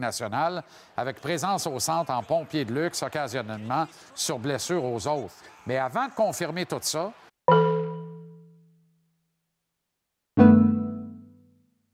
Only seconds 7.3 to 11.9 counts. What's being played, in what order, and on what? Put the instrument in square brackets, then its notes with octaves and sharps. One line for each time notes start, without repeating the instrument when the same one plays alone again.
[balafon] E3 A4
[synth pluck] G2 D#3 A3 B3 B4 E6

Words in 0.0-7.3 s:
nationale avec présence au centre en pompier de luxe occasionnellement sur blessure aux autres. Mais avant de confirmer tout ça,